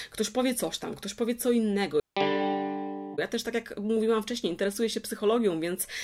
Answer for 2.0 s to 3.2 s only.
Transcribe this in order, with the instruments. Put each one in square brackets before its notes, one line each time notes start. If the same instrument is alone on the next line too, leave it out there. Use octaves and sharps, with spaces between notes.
[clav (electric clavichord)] D3 G3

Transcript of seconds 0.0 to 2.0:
Ktoś powie coś tam, ktoś powie co innego.